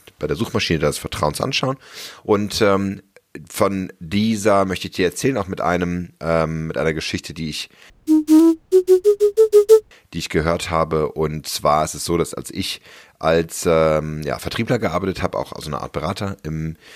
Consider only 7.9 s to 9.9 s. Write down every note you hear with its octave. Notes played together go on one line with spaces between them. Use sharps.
D#4
D#4
E4
F#4
F#4
G#4
G#4
A4
G#4
A4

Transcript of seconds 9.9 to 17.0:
die ich gehört habe. Und zwar ist es so, dass als ich als ähm, ja, Vertriebler gearbeitet habe, auch als eine Art Berater im,